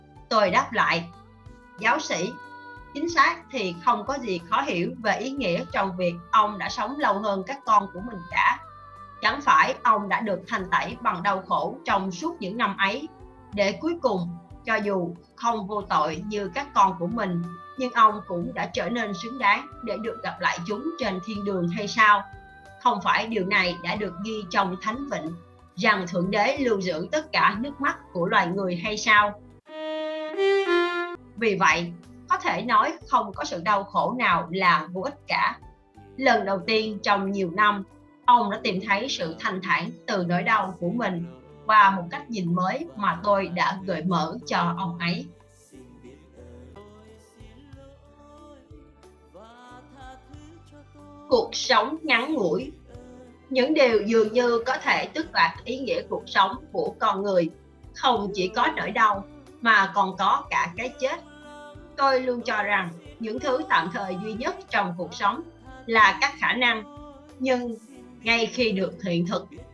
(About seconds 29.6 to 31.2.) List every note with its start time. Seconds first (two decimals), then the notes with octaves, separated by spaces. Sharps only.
29.71 D#4
30.36 G4
30.69 F4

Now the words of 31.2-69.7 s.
Vì vậy có thể nói không có sự đau khổ nào là vô ích cả. Lần đầu tiên trong nhiều năm, ông đã tìm thấy sự thanh thản từ nỗi đau của mình và một cách nhìn mới mà tôi đã gợi mở cho ông ấy. Cuộc sống ngắn ngủi, những điều dường như có thể tước đoạt ý nghĩa cuộc sống của con người, không chỉ có nỗi đau mà còn có cả cái chết tôi luôn cho rằng những thứ tạm thời duy nhất trong cuộc sống là các khả năng. Nhưng ngay khi được hiện thực